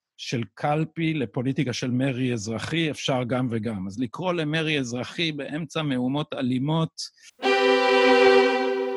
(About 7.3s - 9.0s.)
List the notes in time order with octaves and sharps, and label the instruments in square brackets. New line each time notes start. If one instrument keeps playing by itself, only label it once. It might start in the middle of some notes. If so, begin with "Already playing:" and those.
[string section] C4 G4 B4